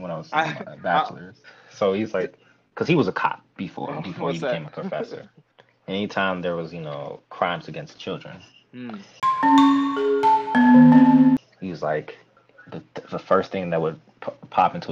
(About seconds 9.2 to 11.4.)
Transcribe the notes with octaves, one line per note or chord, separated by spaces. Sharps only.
C6
C#4
C#6
G#4
A5
B3
D#3
C4